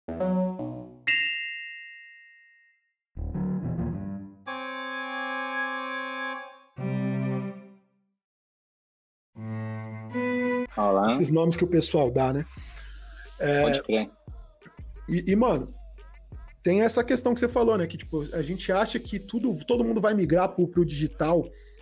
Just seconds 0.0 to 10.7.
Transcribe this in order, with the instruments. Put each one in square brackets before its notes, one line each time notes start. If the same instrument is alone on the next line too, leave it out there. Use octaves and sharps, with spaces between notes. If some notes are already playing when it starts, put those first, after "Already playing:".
[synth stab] E2
F#3
B1
[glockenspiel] A#6 C7 E7 F7
[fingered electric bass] D1
D3 F#3
E2 B2 E3
D#2 A#2 F3
G2
[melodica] C4 C#5 G#5 D6
[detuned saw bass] C3 [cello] G3
[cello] A2
B3 B4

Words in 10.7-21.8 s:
Olá. Esses nomes que o pessoal dá, né? É, Pode crer. E, e, mano, tem essa questão que você falou, né? Que tipo, a gente acha que tudo, todo mundo vai migrar pro, pro digital